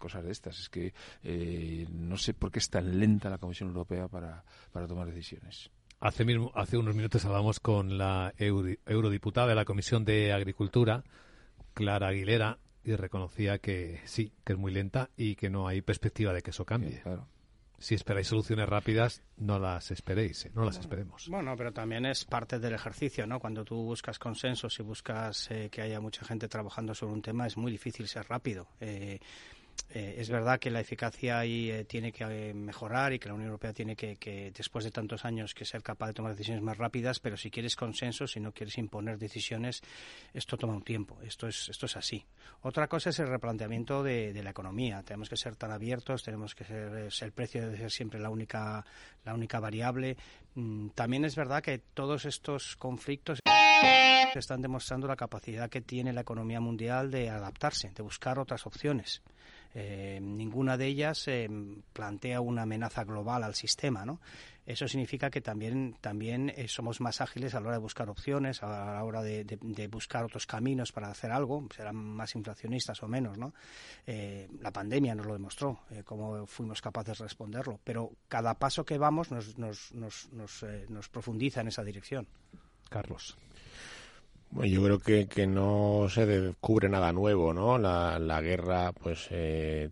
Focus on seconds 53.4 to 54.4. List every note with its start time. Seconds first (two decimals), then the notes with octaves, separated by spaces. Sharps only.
53.47 D#4 G#5
53.84 C4 G5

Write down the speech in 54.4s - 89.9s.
están demostrando la capacidad que tiene la economía mundial de adaptarse, de buscar otras opciones. Ninguna de ellas eh, plantea una amenaza global al sistema, ¿no? Eso significa que también, también eh, somos más ágiles a la hora de buscar opciones, a la hora de, buscar otros caminos para hacer algo, serán más inflacionistas o menos, ¿no? la pandemia nos lo demostró, cómo fuimos capaces de responderlo, pero cada paso que vamos nos, nos, nos, nos, nos profundiza en esa dirección. Carlos. Bueno, yo creo que, que no se descubre nada nuevo, ¿no? La, la guerra, pues, eh,